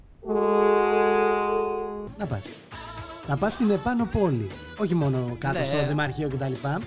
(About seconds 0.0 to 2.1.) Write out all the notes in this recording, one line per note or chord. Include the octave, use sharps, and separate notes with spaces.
G#3 F#4 A4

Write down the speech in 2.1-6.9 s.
να πας. Να πας στην επάνω πόλη, όχι μόνο κάτω Ναι. στο Δημαρχείο κτλ.